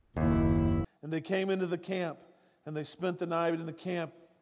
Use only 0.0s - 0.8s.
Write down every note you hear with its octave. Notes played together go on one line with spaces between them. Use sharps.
F#1 D#2 E4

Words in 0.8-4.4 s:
And they came into the camp, and they spent the night in the camp.